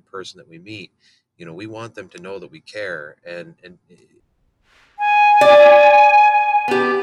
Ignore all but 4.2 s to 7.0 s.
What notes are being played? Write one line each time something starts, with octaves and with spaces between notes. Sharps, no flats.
G#5
D5
B3 G4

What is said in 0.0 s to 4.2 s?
person that we meet, you know, we want them to know that we care, and and eh,